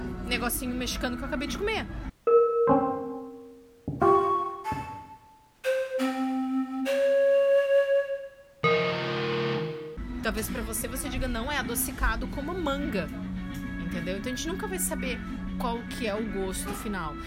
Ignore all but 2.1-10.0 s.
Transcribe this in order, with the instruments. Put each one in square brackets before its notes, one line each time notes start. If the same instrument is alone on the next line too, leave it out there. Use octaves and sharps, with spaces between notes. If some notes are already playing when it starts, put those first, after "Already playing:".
[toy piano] A#4
[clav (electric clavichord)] C4 C#4 C5
[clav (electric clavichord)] F4 G4 [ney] C#6
[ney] A5
[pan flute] C5
C4
C#5
[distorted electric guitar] F3 D#4 [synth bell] A#4